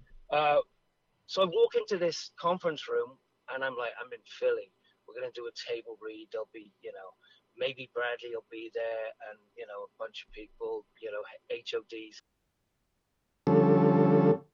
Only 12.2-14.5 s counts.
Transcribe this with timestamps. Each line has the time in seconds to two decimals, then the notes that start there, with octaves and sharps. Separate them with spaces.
13.47 D3 F3 G3 C#4 A4